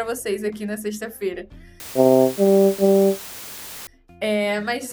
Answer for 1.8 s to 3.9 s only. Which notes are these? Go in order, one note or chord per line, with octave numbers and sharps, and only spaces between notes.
C3
G3
G3